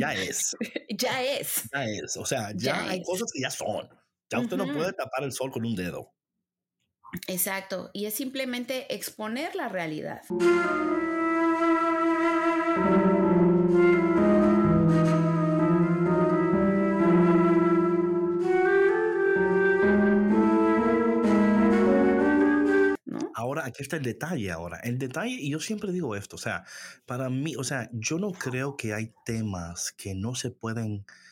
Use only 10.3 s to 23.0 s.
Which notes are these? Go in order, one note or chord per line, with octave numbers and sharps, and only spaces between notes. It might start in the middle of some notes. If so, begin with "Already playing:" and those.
Already playing: F3 F#3 A3
F4
D#4
E4
F#3
G3
F#3
F3
F4
E4
G#3 D#4
E4
E3 D#4
D#4
D#4
E4
D#4
F3 E4
F4
F#3 D#4
E4
G3
F3
F#4
G4
A4
G4
F#3
G#3
A3 E4
A#3
G#3 E4
A#3
F#4
C#4
D4 G4
G#4
G4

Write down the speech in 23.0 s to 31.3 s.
¿no? Ahora, aquí está el detalle ahora. El detalle, y yo siempre digo esto, o sea, para mí, o sea, yo no creo que hay temas que no se pueden